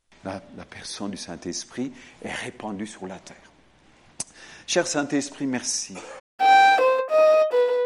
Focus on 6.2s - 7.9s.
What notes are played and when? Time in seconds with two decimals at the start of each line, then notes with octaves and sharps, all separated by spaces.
6.42 G5
6.81 C5
7.11 D#5
7.53 B4